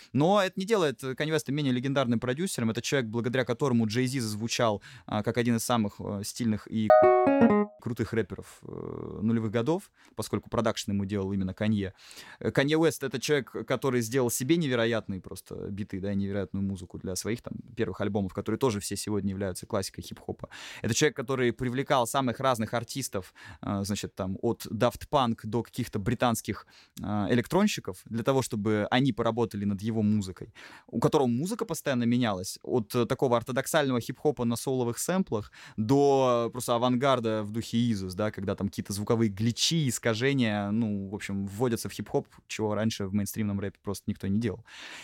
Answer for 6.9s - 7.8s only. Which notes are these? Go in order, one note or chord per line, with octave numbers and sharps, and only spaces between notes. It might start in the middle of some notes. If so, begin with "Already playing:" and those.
Already playing: D#5 F#5 D#6 F#6
F#4
C#4
A#3
G#3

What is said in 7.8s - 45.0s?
крутых рэперов э, нулевых годов, поскольку продакшн ему делал именно Канье. Канье Уэст— это человек, который сделал себе невероятные просто биты, да, невероятную классную музыку для своих там первых альбомов, которые тоже все сегодня являются классикой хип-хопа. Это человек, который привлекал самых разных артистов, э, значит, там, от Daft Punk до каких-то британских э, электронщиков, для того, чтобы они поработали над его музыкой, у которого музыка постоянно менялась, от такого ортодоксального хип-хопа на соловых сэмплах до просто авангарда в духе Изус, да, когда там какие-то звуковые гличи, искажения, ну, в общем, вводятся в хип-хоп, чего раньше в мейнстримном рэпе просто никто не делал.